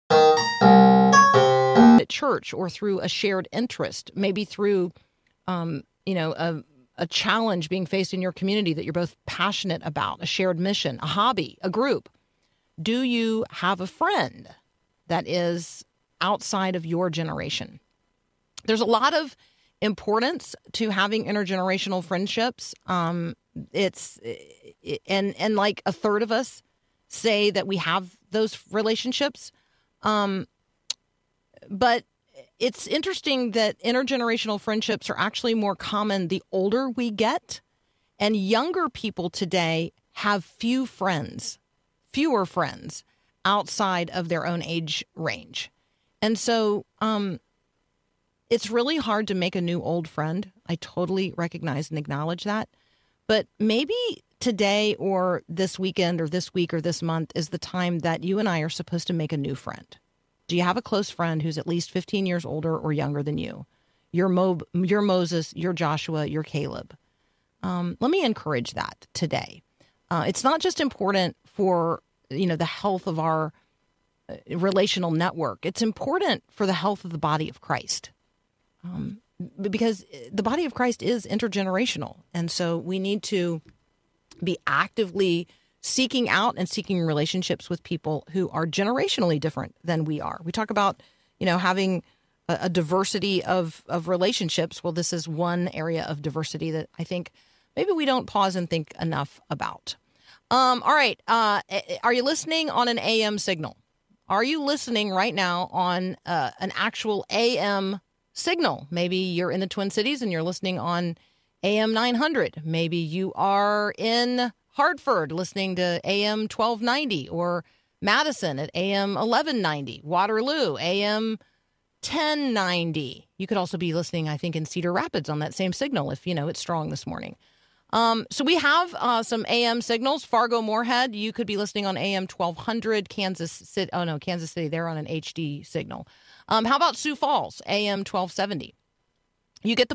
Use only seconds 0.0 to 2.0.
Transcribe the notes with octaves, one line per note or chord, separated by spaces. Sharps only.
D#3
A#5
C2
C#5
C3
D#2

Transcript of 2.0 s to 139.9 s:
at church or through a shared interest, maybe through, um, you know, a, a challenge being faced in your community that you're both passionate about, a shared mission, a hobby, a group? Do you have a friend? that is outside of your generation. There's a lot of importance to having intergenerational friendships. Um, it's and and like a third of us say that we have those relationships. Um, but it's interesting that intergenerational friendships are actually more common the older we get, and younger people today have few friends, fewer friends outside of their own age range. And so um, it's really hard to make a new old friend. I totally recognize and acknowledge that. But maybe today or this weekend or this week or this month is the time that you and I are supposed to make a new friend. Do you have a close friend who's at least 15 years older or younger than you? You're, Mo- you're Moses, you're Joshua, you're Caleb. Um, let me encourage that today. Uh, it's not just important for you know the health of our uh, relational network. It's important for the health of the body of Christ. Um, because the body of Christ is intergenerational. And so we need to be actively seeking out and seeking relationships with people who are generationally different than we are. We talk about, you know, having a, a diversity of, of relationships. Well, this is one area of diversity that I think maybe we don't pause and think enough about. Um, all right. Uh, are you listening on an AM signal? Are you listening right now on uh, an actual AM signal? Maybe you're in the Twin Cities and you're listening on AM 900. Maybe you are in Hartford listening to AM 1290 or Madison at AM 1190, Waterloo, AM 1090. You could also be listening, I think, in Cedar Rapids on that same signal if, you know, it's strong this morning. Um, so we have uh, some AM signals. Fargo Moorhead, you could be listening on AM 1200. Kansas City, oh no, Kansas City, they're on an HD signal. Um, how about Sioux Falls, AM 1270? You get the